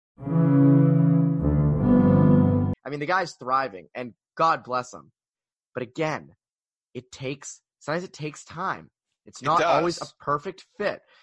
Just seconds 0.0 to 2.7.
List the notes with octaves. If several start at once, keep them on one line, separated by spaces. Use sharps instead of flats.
C#3 E3
D2
G1 C3 F3 B3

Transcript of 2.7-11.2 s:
I mean, the guy's thriving, and God bless him. But again, it takes sometimes it takes time. It's not it always a perfect fit.